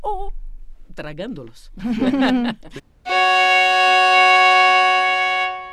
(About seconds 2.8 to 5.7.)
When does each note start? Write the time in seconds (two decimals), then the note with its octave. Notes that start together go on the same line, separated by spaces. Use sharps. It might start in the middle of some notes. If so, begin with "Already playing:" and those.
3.07 F#4 C#5